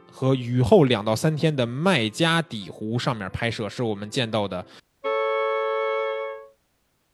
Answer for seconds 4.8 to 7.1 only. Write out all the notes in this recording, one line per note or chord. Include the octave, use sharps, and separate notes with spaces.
A4 C#5